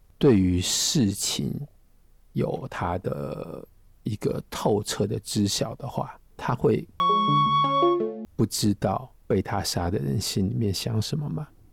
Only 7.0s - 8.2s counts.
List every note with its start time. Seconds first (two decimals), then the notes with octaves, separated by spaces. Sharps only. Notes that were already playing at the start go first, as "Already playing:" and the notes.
Already playing: F3 C#6
7.09 G#3
7.28 D3
7.46 D2
7.64 C#4
7.82 F4
8.00 A3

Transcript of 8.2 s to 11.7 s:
不知道被他杀的人心里面想什么吗？